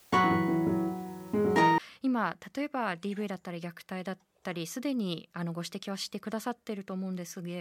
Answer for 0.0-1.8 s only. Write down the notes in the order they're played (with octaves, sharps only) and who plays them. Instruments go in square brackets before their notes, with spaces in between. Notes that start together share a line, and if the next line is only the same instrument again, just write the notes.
[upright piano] F#3 [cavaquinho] B4 F#5 A#5 C#6
[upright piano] E3
F#3
E3
F#3
G#3
F#3
[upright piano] E3 [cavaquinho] A#4 D#5 A#5